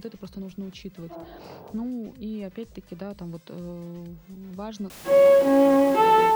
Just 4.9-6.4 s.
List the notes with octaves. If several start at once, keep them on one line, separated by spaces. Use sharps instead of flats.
C#5
C#4
A4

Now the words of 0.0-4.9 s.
это просто нужно учитывать. Ну, и опять-таки, да, там вот э, важно